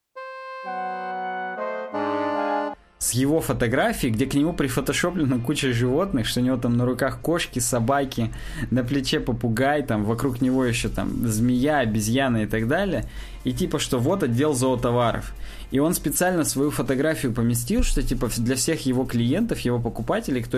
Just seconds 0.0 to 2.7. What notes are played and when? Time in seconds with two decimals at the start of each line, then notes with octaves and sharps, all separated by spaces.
0.16 C5
0.65 F#3 B3 F#5
1.57 A3 C5 D#5
1.93 G#2 G#3 D4
2.36 F5 G5 G#5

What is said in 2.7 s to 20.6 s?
с его фотографией, где к нему прифотошоплена куча животных, что у него там на руках кошки, собаки, на плече попугай, там вокруг него еще там змея, обезьяна и так далее. И типа, что вот отдел зоотоваров. И он специально свою фотографию поместил, что типа для всех его клиентов, его покупателей, кто